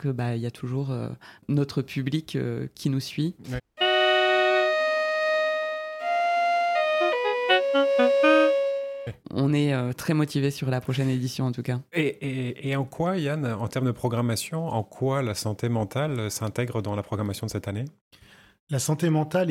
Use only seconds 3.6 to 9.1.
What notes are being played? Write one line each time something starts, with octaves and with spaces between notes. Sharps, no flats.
F#4 D#5
F5
D#5
F4
B4
G#4
F#4 C#5
C#4
B3
D#4